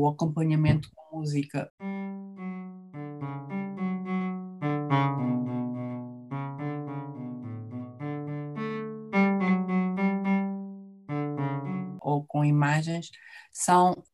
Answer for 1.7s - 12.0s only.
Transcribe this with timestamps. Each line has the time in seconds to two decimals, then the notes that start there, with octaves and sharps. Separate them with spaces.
1.80 G3
2.37 F#3
2.94 D3
3.21 C#3
3.50 G3
3.77 F#3
4.06 F#3
4.62 D3
4.90 C#3
5.18 B2
5.46 B2
5.75 B2
6.31 C#3
6.59 D3
6.87 C#3
7.15 B2
7.43 A2
7.71 B2
8.00 D3
8.27 D3
8.56 A3
9.12 G3
9.40 F#3
9.69 F#3
9.97 G3
10.25 G3
11.09 D3
11.37 C#3
11.65 F#3